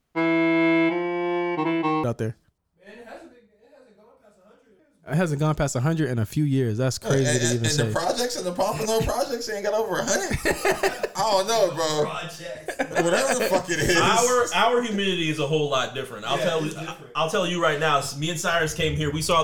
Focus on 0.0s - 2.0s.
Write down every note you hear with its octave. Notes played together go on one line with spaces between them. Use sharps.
E3
F3
D#3
E3
D#3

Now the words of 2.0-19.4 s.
out there? It hasn't gone past 100 in a few years. That's crazy And, to and- even and say. the projects and the Pompano projects ain't got over hundred. I don't know, bro. Projects. Whatever the fuck it is. Our our humidity is a whole lot different. I'll tell you. I'll tell you right now. Me and Cyrus came here. We saw